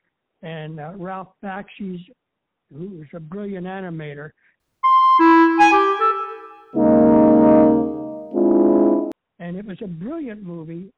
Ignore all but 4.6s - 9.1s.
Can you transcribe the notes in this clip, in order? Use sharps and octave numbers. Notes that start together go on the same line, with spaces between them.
C6
E4
G#5
G4
A4
D#2 C#3 G#3 A#3 D#4
G#3 C4 D4 E4 F4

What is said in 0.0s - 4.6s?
and uh, Ralph Bakshi, who was a brilliant animator,